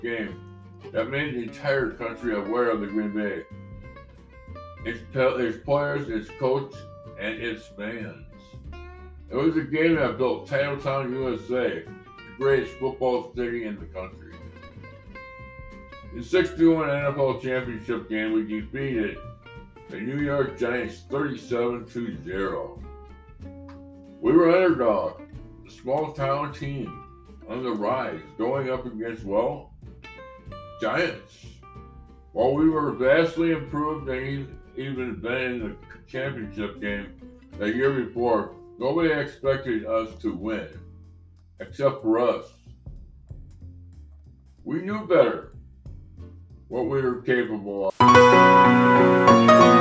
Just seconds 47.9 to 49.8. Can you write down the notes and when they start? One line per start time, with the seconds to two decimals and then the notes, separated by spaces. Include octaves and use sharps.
48.00 B2 B5
48.08 C#6
48.15 B4 B5
48.32 F#3 C#4
48.64 B2
48.96 F#3 C#4
49.27 A#2 C#5 C#6
49.48 D#5 D#6
49.59 F3 B3 C#6